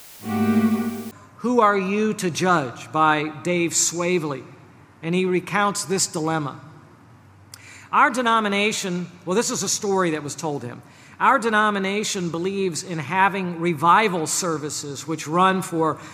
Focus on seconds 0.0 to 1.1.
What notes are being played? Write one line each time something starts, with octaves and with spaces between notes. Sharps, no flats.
G#2 A3 A#3 F#4 G4